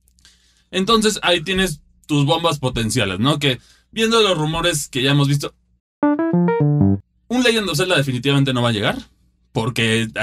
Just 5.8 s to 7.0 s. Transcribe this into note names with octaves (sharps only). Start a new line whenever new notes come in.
D4
E4
F3
A#4
D3
G2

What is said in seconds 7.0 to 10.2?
un Legend of Zelda definitivamente no va a llegar. Porque